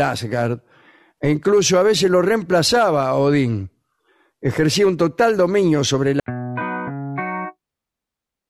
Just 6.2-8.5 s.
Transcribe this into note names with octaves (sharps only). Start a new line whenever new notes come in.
B2
F#3 B3 D#4 B4
C#3
F#3 D#4 F#4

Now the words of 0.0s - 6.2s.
Asgard, e incluso a veces lo reemplazaba a Odín. Ejercía un total dominio sobre el